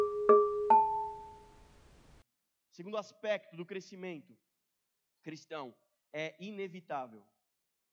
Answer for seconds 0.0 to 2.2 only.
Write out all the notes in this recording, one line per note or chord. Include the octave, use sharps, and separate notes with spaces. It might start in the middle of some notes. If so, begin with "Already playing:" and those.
Already playing: G#4
G#4
A5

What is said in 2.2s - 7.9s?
segundo aspecto do crescimento cristão, é inevitável.